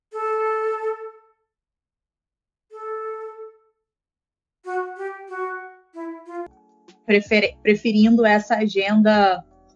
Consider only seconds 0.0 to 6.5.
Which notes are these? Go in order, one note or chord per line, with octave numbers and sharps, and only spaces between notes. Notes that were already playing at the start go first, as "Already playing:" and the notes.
A4
A4
F#4
G4
F#4
E4
F4